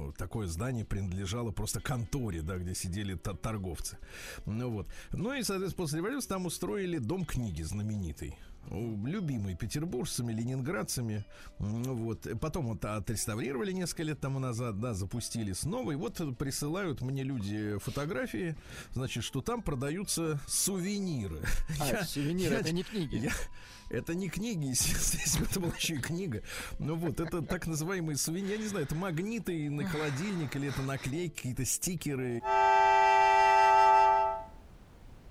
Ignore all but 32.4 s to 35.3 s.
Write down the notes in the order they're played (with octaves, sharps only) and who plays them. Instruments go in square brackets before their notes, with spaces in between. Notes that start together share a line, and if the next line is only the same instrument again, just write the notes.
[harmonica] G4 E5 A5